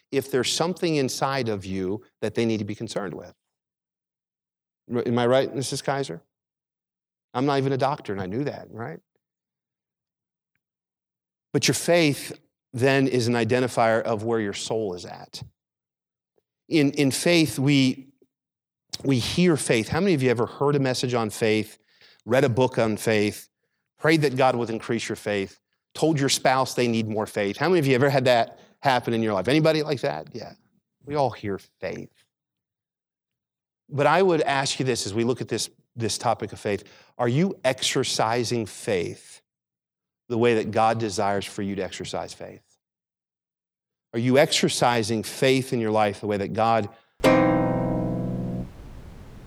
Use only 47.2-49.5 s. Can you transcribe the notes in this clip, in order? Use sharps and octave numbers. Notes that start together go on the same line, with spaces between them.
B1 E3 C4 D#4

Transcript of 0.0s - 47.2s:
if there's something inside of you that they need to be concerned with. Am I right, Mrs. Kaiser? I'm not even a doctor, and I knew that, right? But your faith then is an identifier of where your soul is at. In, in faith, we, we hear faith. How many of you ever heard a message on faith, read a book on faith, prayed that God would increase your faith, told your spouse they need more faith. How many of you ever had that happen in your life? Anybody like that? Yeah. We all hear faith. But I would ask you this as we look at this, this topic of faith are you exercising faith the way that God desires for you to exercise faith? Are you exercising faith in your life the way that God